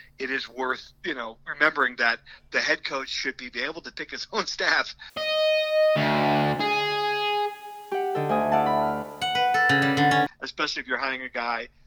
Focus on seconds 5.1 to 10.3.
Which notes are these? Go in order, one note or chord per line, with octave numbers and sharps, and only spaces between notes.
D#5
D2
G#4
G4 F#5
D3 D#4 A4
D2 G#5 D#6
E4 D5 F5 F#5 A5
B5
F6
F#5
B4
A4
C#3
G3
D3
C#4